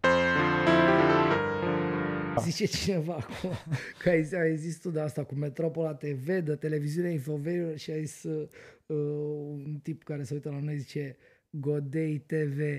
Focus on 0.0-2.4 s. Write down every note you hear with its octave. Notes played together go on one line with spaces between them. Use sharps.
F2 C5
D3 F3
F2 E4
G4
D3 F3
A4
G2 A#4
D3 F3
G2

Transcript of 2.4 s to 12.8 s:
Zice cineva acum că ai, ai zis tu de asta cu Metropola TV, de televiziunea Infoverilor și ai zis uh, un tip care se uită la noi zice Godei TV.